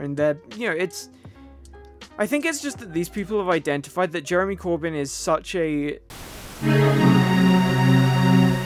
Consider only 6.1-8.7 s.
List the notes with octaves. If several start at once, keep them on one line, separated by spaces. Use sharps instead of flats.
C#3 A3 D#4 G#4
C3 F#3 A#5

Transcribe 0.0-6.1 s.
And they're, you know, it's. I think it's just that these people have identified that Jeremy Corbyn is such a